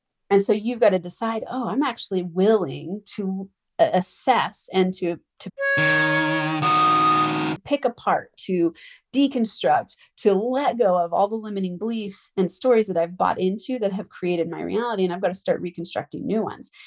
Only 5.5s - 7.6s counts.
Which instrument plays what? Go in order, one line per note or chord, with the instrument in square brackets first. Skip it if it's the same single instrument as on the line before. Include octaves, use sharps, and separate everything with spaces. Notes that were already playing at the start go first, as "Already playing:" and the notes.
[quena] C#5
[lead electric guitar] D#3
[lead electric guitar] D#3 F#4 [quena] D#6